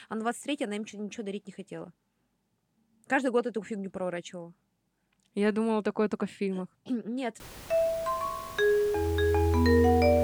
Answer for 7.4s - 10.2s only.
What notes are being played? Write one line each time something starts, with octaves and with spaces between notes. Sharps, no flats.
E5
C6
C#6
G#4
E2
G#4
E2
B3
A#4
F#5
D5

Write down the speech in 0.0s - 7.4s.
а на 23 она им ничего, ничего дарить не хотела. Каждый год эту фигню проворачивала. Я думала, такое только в фильмах. Нет,